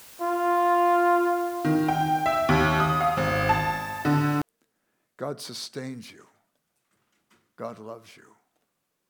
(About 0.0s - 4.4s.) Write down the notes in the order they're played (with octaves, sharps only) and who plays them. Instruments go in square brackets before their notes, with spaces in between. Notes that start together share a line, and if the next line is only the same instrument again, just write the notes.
[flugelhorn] F4
[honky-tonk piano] D#3
G5
E5
D#2
D#6
F5
G#1
A5
D3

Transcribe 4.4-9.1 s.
God sustains you, God loves you.